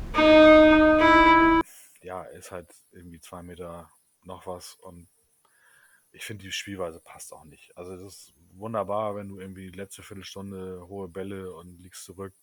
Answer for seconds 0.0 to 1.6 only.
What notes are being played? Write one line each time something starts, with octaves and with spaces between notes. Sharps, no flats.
D#4
E4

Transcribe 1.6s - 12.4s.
ja, ist halt irgendwie zwei Meter noch was und ich finde, die Spielweise passt auch nicht. Also es ist wunderbar, wenn du irgendwie die letzte Viertelstunde hohe Bälle und liegst zurück